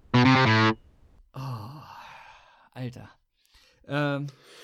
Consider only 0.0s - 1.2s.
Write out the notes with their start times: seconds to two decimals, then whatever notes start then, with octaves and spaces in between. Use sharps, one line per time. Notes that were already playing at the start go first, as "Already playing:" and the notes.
0.14 B2
0.25 C3
0.35 C3
0.46 A2